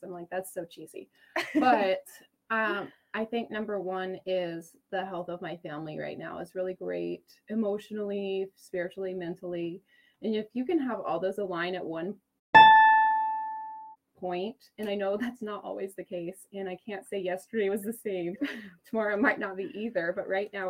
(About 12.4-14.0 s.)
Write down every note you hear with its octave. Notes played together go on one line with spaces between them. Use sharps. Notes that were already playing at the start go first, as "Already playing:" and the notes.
A5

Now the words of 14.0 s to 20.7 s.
point, and I know that's not always the case, and I can't say yesterday was the same, tomorrow might not be either, but right now